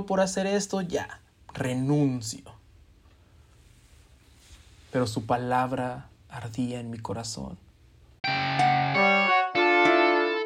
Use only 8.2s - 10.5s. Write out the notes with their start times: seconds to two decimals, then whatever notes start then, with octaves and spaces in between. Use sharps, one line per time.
8.24 C#3 G5
8.59 F#5
8.95 G3 C#5
9.27 F#4
9.55 D4 F4 A4
9.85 E4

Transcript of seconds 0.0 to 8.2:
por hacer esto. Ya, renuncio. Pero su palabra ardía en mi corazón.